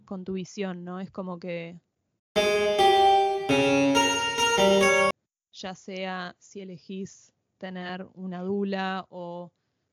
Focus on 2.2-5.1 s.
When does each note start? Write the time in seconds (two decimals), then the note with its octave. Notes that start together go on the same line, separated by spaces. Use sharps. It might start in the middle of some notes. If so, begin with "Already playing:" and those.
2.36 G#3
2.79 G4
3.49 C#3
3.95 A#4
4.38 A#4
4.58 G3
4.81 C#5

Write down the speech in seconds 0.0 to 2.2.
Con tu visión, ¿no? Es como que